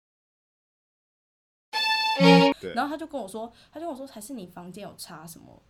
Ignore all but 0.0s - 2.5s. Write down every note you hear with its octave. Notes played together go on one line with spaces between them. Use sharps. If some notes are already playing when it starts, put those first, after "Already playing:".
A5
F3 C#4 A#4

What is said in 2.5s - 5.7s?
然后他就跟我说，他就跟我说，还是你房间有插什么